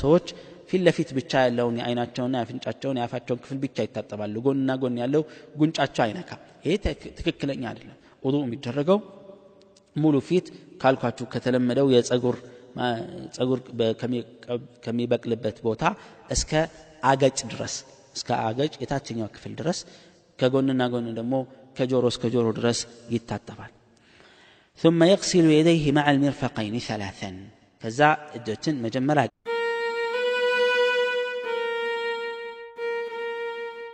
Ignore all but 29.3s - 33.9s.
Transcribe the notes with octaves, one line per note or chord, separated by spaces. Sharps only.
A#4
B4
A#4
A#4
A#4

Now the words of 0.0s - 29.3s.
ሰዎች ፊት ለፊት ብቻ ያለውን የአይናቸውና የአፍንጫቸውን የአፋቸውን ክፍል ብቻ ይታጠባሉ ጎንና ጎን ያለው ጉንጫቸው አይነካ ይሄ ትክክለኛ አይደለም ውዱ የሚደረገው ሙሉ ፊት ካልኳችሁ ከተለመደው የጸጉር ጸጉር ከሚበቅልበት ቦታ እስከ አገጭ ድረስ እስከ አገጭ የታችኛው ክፍል ድረስ ከጎንና ጎን ደግሞ ከጆሮ እስከ ጆሮ ድረስ ይታጠባል ثم يغسل يديه مع المرفقين ثلاثا ከዛ እጆችን መጀመሪያ